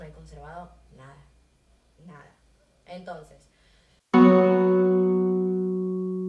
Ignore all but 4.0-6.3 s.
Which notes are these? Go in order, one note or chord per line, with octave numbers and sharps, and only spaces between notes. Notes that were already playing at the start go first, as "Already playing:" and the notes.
F#3 B3 F#4